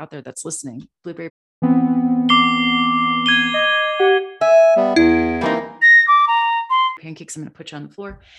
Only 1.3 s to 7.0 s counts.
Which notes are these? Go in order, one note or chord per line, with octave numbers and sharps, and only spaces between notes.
E3 B3 C4
D6 C7 G7
G#6 D#7 G7
D#5
G4 F#5
E5 G#5
G3 B3
E2 E4
E3 G3 A#3 C4 D#4
A#6
D6
A#5
C6